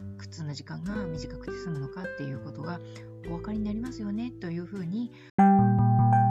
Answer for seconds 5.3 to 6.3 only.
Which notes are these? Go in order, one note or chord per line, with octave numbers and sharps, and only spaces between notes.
G3 G5
A#2
A#2
A#2
G5